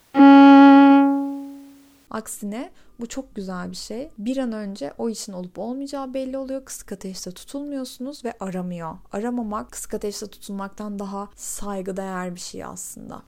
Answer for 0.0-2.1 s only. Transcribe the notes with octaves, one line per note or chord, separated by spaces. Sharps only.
C#4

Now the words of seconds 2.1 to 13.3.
Aksine bu çok güzel bir şey. Bir an önce o için olup olmayacağı belli oluyor. Kısık ateşte tutulmuyorsunuz ve aramıyor. Aramamak kısık ateşte tutulmaktan daha saygıdeğer bir şey aslında.